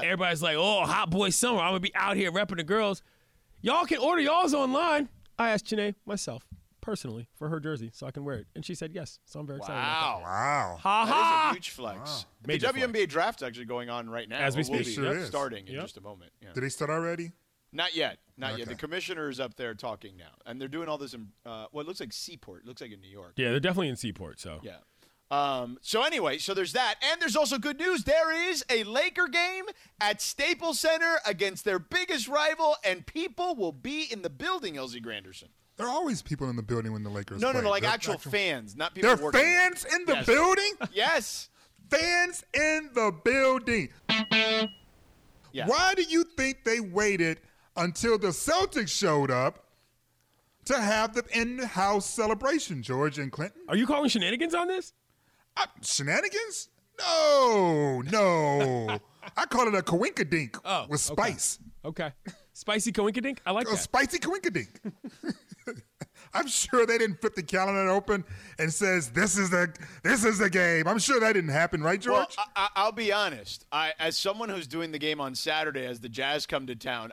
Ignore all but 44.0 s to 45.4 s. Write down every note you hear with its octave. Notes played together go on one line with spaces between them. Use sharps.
A3
A3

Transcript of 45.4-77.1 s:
Yeah. Why do you think they waited until the Celtics showed up to have the in-house celebration, George and Clinton? are you calling shenanigans on this? Uh, shenanigans? No, no. I call it a coinkadink Oh, with okay. spice. Okay, spicy coinkadink. I like A that. spicy coinkadink. I'm sure they didn't flip the calendar open and says this is the this is the game. I'm sure that didn't happen, right, George? I, I- I'll be honest. I, as someone who's doing the game on Saturday, as the Jazz come to town,